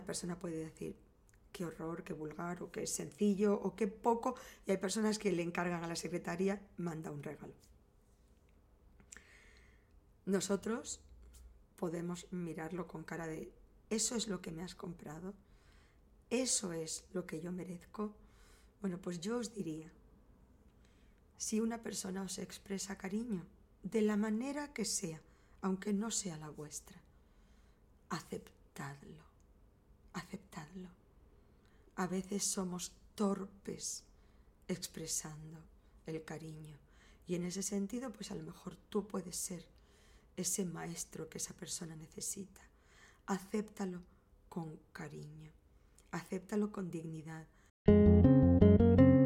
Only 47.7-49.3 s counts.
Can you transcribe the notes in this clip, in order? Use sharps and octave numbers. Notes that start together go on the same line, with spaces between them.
F2 G#3
F2
C#3 C4
F2
F#2 G#3
F#2 A#3
C#3 C4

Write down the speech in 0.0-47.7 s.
persona puede decir, qué horror, qué vulgar, o qué sencillo, o qué poco, y hay personas que le encargan a la secretaria, manda un regalo. Nosotros podemos mirarlo con cara de, eso es lo que me has comprado, eso es lo que yo merezco, bueno, pues yo os diría, si una persona os expresa cariño, de la manera que sea, aunque no sea la vuestra, aceptadlo, aceptadlo. A veces somos torpes expresando el cariño y en ese sentido, pues a lo mejor tú puedes ser ese maestro que esa persona necesita. Acéptalo con cariño, acéptalo con dignidad,